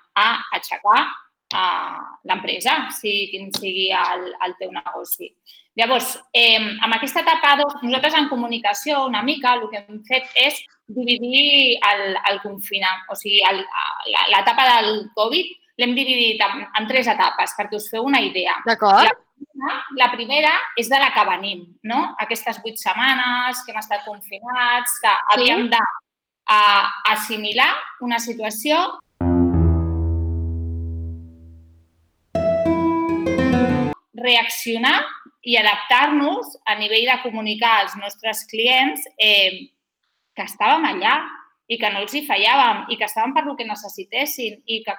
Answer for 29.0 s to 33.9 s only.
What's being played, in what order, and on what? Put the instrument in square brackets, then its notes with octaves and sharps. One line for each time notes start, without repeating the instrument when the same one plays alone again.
[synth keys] F2
E2
[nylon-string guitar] E5
E4
G#4
C5
C4
B3
D3